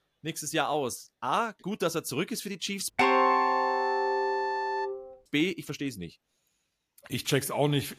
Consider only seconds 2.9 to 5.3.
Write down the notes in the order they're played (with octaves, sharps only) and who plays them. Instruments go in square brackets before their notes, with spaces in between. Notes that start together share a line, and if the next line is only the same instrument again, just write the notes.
[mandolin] C4 C5 C#5 [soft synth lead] G4 [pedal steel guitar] F#5 A#5 C#6 [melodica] A5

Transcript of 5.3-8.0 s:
B, ich verstehe es nicht. Ich check's auch nicht.